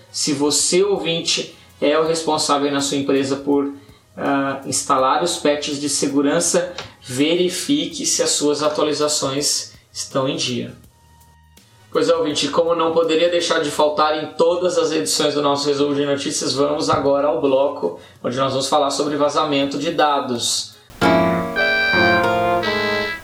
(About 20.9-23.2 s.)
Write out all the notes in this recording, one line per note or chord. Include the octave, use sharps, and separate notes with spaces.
F2 G#2 F3 A#3 C#4 E4
G#4 D5 E5 G5
F#2 A2 F3 F4
A2 A#4
G#3 A3 D#4 E4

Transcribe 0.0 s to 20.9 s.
se você ouvinte é o responsável na sua empresa por uh, instalar os patches de segurança, verifique se as suas atualizações estão em dia. Pois é, ouvinte, como não poderia deixar de faltar em todas as edições do nosso resumo de notícias, vamos agora ao bloco onde nós vamos falar sobre vazamento de dados.